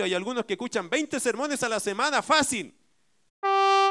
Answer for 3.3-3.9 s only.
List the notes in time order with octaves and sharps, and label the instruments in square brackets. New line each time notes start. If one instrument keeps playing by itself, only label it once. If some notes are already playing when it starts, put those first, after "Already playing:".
[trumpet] G4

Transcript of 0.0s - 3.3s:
Hay algunos que escuchan 20 sermones a la semana, fácil.